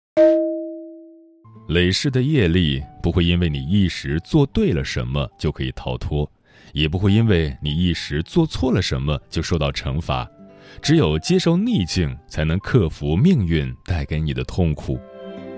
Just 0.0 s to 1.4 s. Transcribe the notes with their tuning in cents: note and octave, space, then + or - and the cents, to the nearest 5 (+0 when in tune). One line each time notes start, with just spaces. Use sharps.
E4 +5 D#5 +0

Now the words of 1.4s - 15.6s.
：“累世的业力不会因为你一时做对了什么就可以逃脱，也不会因为你一时做错了什么就受到惩罚。”只有接受逆境，才能克服命运带给你的痛苦。